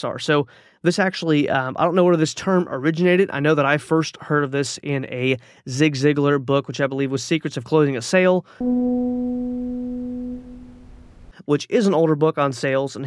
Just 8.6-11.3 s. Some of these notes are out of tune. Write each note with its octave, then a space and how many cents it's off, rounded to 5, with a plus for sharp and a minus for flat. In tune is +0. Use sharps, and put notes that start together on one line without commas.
B3 +5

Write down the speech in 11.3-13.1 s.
which is an older book on sales, and